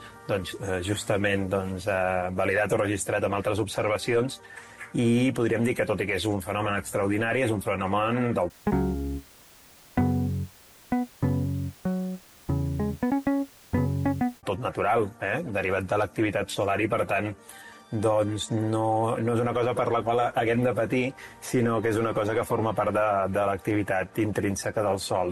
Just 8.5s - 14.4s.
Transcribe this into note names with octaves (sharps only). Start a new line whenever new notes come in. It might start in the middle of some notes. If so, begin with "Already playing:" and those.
G#3
C#2 C#3 F#3
F#2 C#3 B3
B3
F#2 C#3 B3
F#3
E2 C#3
G#3
B3
C#4
C#4
F#2 C#3 B3
C#4
B3